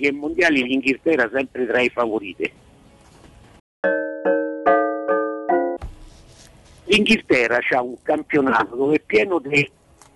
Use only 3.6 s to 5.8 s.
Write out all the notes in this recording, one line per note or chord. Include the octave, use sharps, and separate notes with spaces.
D#4 A#4 C#5 D#5
D#4 A#4 C#5
D#4 A4 C#5 F5
D#4 A4 C#5
C#4 F4 C5 F5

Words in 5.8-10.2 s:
L'Inghilterra ha un campionato dove è pieno di